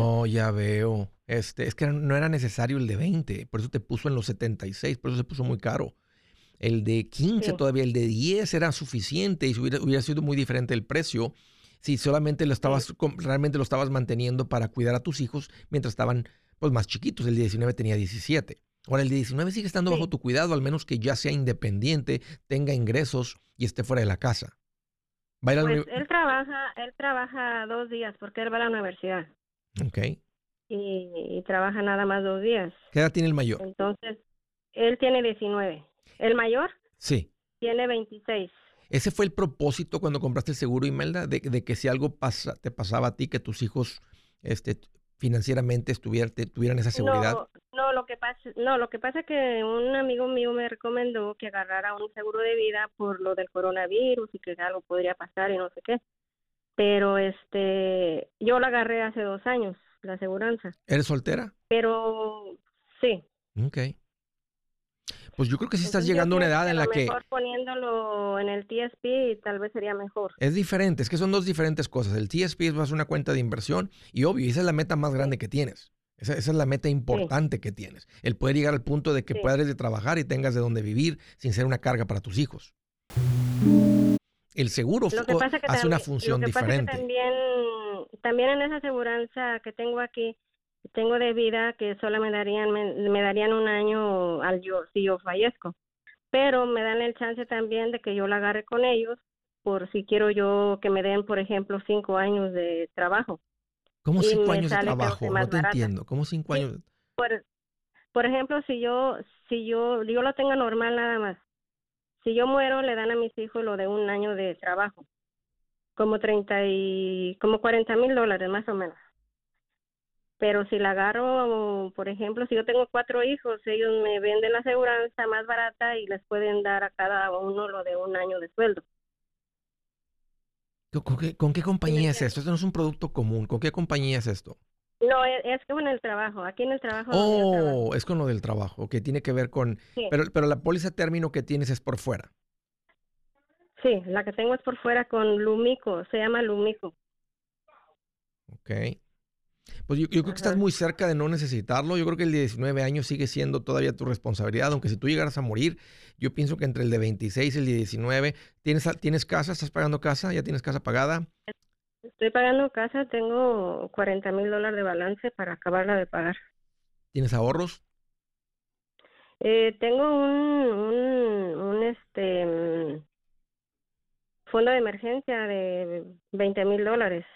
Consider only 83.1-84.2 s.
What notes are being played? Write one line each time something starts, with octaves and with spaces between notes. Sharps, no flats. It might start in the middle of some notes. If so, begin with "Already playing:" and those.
B2
G#3 B3 D4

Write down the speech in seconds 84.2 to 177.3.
El seguro hace una función diferente. también, también en esa aseguranza que tengo aquí, tengo de vida que solo me darían, me, darían un año al yo, si yo fallezco pero me dan el chance también de que yo la agarre con ellos por si quiero yo que me den, por ejemplo, cinco años de trabajo. ¿Cómo cinco años de trabajo? No te entiendo. ¿Cómo cinco años? Por, por ejemplo, si yo, si yo, yo lo tengo normal nada más. Si yo muero, le dan a mis hijos lo de un año de trabajo. Como treinta y, como cuarenta mil dólares más o menos. Pero si la agarro, por ejemplo, si yo tengo cuatro hijos, ellos me venden la aseguranza más barata y les pueden dar a cada uno lo de un año de sueldo. ¿Con qué, compañía es esto? Esto no es un producto común. ¿Con qué compañía es esto? No, es, con el trabajo. Aquí en el trabajo. Oh, es con lo del trabajo, que tiene que ver con... Pero, pero la póliza término que tienes es por fuera. Sí, la que tengo es por fuera con Lumico. Se llama Lumico. Ok. Pues yo, creo que estás muy cerca de no necesitarlo. Yo creo que el de 19 años sigue siendo todavía tu responsabilidad, aunque si tú llegaras a morir, yo pienso que entre el de 26 y el de 19, ¿tienes, ¿tienes casa? ¿Estás pagando casa? ¿Ya tienes casa pagada? Estoy pagando casa, tengo 40 mil dólares de balance para acabarla de pagar. ¿Tienes ahorros? Eh, tengo un, un, un este fondo de emergencia de 20 mil dólares.